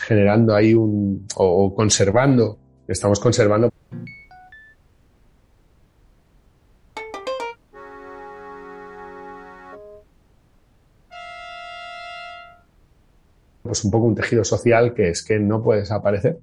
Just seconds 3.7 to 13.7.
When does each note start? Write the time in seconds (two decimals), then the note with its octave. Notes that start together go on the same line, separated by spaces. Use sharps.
3.92 A#2 D3 D#3 F3 A#3 B3
4.07 C#7
4.31 F#5
4.52 A6
6.97 A4
7.14 G4
7.27 C5
7.40 A#4
7.74 F#3 C#4 F#4 G#4
9.72 G#3
11.11 E5 F5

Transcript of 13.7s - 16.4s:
pues un poco un tejido social que es que no puede desaparecer